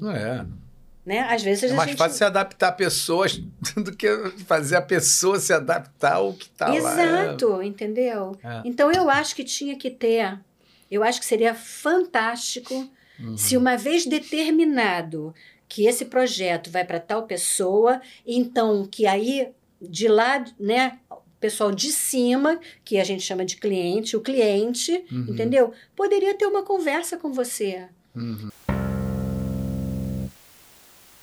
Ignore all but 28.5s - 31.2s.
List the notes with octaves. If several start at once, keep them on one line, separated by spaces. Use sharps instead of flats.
C2 F2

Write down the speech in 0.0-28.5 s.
É. Né? Às vezes É mais gente. fácil se adaptar a pessoas do que fazer a pessoa se adaptar ao que tá lá. Exato, entendeu? É. Então eu acho que tinha que ter. Eu acho que seria fantástico Uhum. se uma vez determinado que esse projeto vai para tal pessoa, então que aí de lá, né, o pessoal de cima, que a gente chama de cliente, o cliente, Uhum. entendeu? Poderia ter uma conversa com você Uhum.